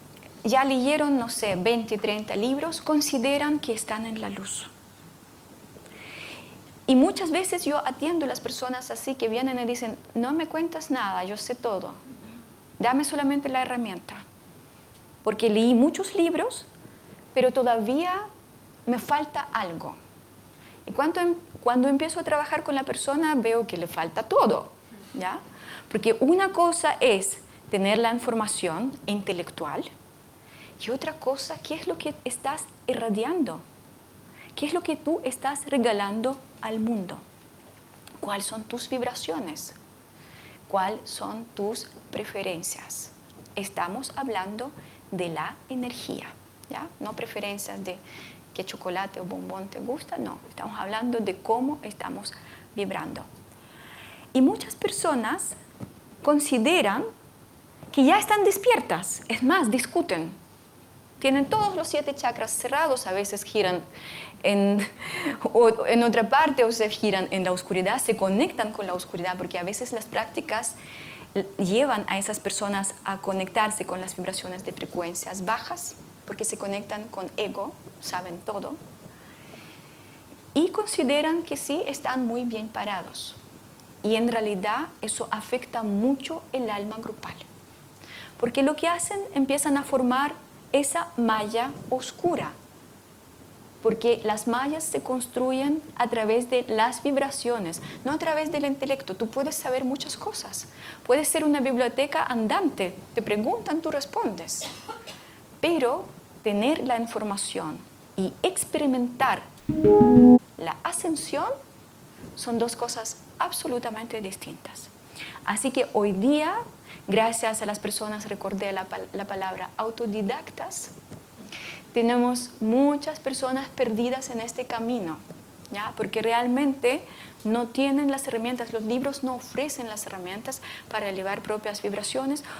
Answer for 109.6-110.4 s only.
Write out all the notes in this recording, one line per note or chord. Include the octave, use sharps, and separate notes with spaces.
D#4
G#4
B3
B3